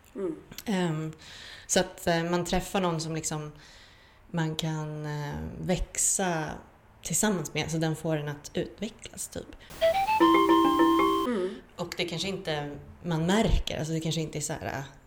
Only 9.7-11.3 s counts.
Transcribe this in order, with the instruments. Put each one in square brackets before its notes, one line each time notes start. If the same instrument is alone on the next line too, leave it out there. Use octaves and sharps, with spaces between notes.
[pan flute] E5
G5
A5
[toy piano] E4 [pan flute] C6
[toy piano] G4
[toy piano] E4 [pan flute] C6
[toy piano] D4
E4
G4